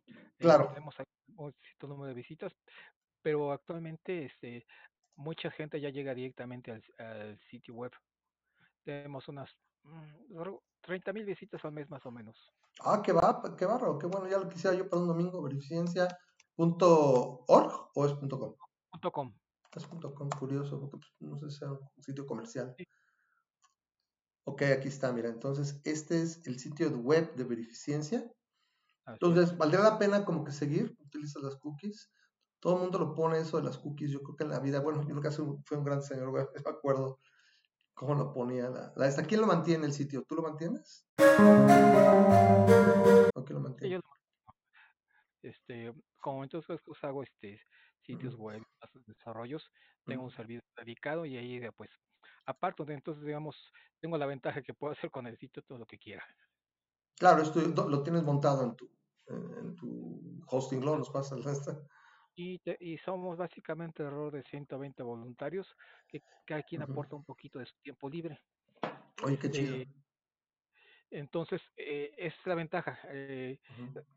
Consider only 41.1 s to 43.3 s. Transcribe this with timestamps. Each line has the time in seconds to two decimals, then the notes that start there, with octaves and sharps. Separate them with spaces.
41.19 D#4 C#5
41.38 G#3
41.45 D#5
41.57 C#3
41.68 F5
41.76 G#3
41.93 G3 D#5
42.13 G4
42.31 G#2 F5
42.49 G3
42.67 G3 A#4
42.87 G3
43.05 G3 A#4